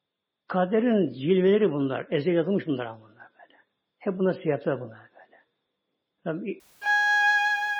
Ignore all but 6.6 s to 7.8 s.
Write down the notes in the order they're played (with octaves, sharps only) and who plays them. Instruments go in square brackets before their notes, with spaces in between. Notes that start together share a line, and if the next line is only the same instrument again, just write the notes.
[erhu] G#5